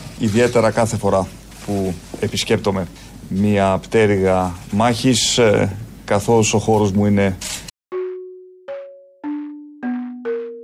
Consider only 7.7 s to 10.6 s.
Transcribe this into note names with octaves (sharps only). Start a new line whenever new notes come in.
F#4
C#5
D4
B3
A#4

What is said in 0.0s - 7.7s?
ιδιαίτερα κάθε φορά που επισκέπτομαι μια πτέρυγα μάχης ε, καθώς ο χώρος μου είναι